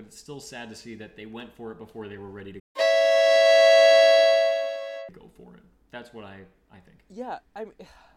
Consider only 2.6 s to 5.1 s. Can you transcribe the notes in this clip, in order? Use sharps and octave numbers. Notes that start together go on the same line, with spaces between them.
C#5 E5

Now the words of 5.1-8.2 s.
go for it. That's what I, I think. Yeah, I'm.